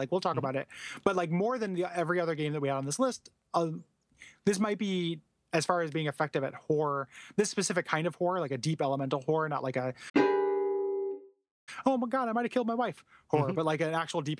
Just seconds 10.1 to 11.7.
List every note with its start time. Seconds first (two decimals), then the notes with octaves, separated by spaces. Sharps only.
10.16 D4 G4 G#4 A#4 B4